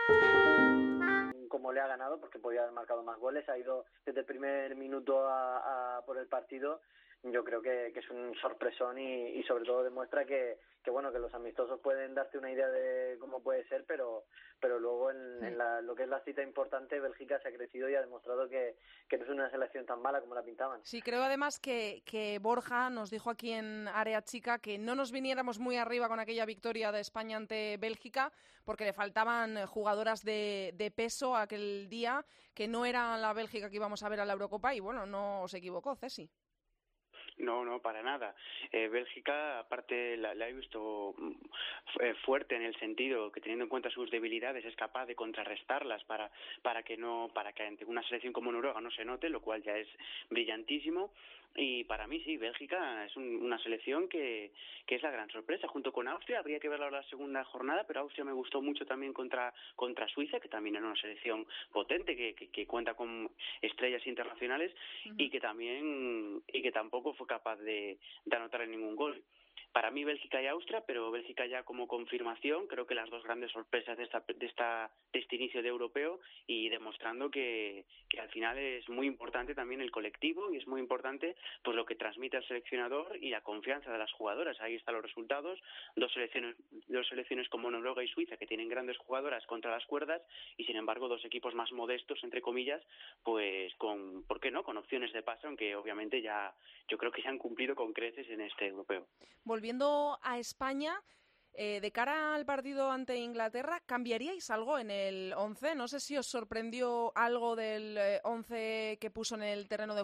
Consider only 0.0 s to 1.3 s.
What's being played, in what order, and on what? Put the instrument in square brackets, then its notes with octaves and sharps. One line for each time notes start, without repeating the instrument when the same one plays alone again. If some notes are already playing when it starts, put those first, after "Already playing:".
Already playing: [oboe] A#4
[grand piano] A4
G4
G4
D#4
C4
[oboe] F4
G4